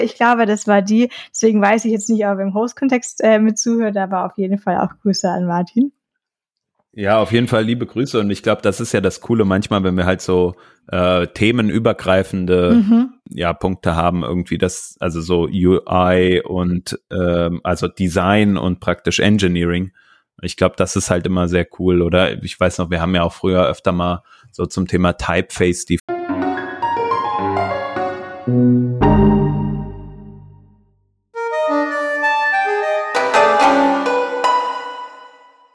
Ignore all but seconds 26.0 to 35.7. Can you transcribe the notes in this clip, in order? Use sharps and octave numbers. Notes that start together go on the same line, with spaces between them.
F4
F#2
F#4
G#6
A#5
A#4
C6
G#5
G2
F5
C#5
F#4
B2
G1 D3 G#3 G4 A#5
A#4
D#5
D4
D5
A5
G5
G#4
D#5
C3 B4
A3 G#4 D5
F3 G3 C#4 D4
B4
B5